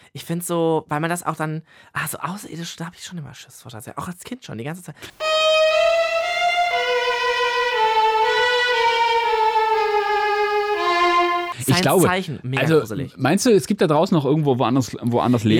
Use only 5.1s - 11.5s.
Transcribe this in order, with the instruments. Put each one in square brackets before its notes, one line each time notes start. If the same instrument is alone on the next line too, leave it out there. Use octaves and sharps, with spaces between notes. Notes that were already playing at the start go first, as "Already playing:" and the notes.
[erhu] D#5
E5
F5
B4
A4
B4
A#4
A4
G#4
F4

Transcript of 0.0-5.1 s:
Ich finde so, weil man das auch dann, ah, so außerirdisch, da habe ich schon immer Schiss vor. tatsächlich. Auch als Kind schon, die ganze Zeit.